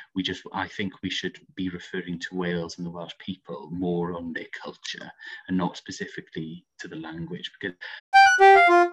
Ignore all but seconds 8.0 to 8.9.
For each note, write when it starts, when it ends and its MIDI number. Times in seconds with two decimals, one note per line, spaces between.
8.14 8.25 79
8.26 8.35 90
8.40 8.55 67
8.55 8.68 77
8.69 8.82 65